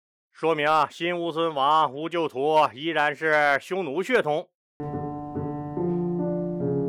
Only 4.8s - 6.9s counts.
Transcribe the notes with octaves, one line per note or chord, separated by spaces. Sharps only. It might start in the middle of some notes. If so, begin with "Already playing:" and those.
Already playing: D3
D3
D3
F3
D4
C#3